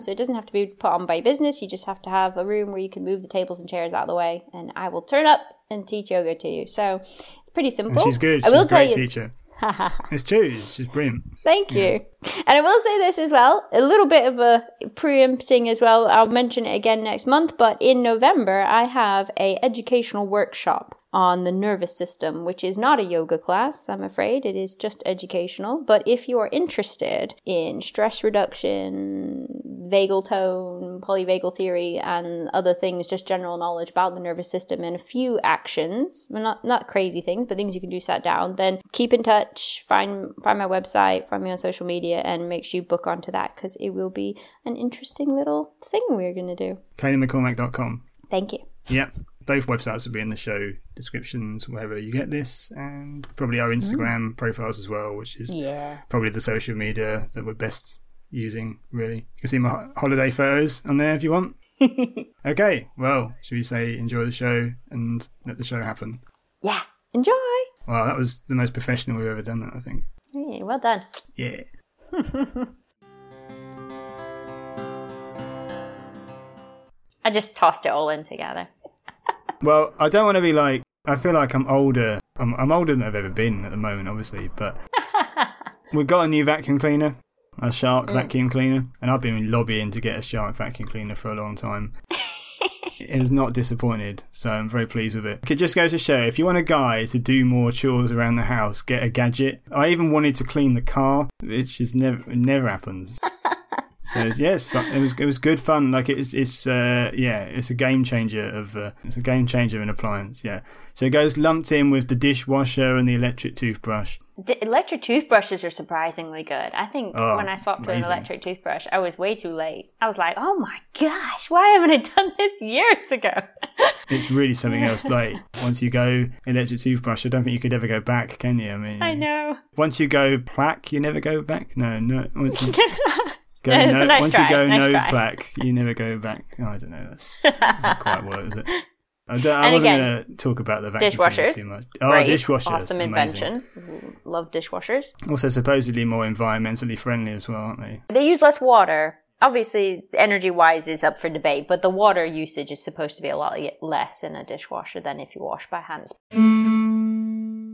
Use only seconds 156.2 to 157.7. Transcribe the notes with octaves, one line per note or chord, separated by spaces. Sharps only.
A3